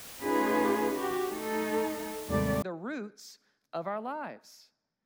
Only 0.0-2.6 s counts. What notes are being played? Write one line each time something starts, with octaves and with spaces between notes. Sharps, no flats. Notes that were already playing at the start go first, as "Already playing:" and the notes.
A3 C#4 D#4 F4 G#4 B4
F#4 G4
A3 D#4 A4
D#2 G#2 C3 G3 A3 D5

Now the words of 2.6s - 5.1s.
the roots of our lives.